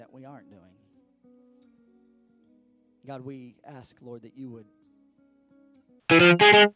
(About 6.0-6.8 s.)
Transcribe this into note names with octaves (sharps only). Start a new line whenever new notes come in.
E3
F3
G#3
G#3